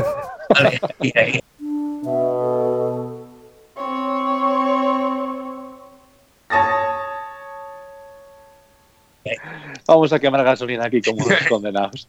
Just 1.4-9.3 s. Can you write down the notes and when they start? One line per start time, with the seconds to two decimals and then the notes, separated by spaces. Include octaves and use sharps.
1.60 D4
2.05 B2 E5
2.40 A4
3.77 C4 C#5
6.50 C#5 A5 D#6 A6 A#6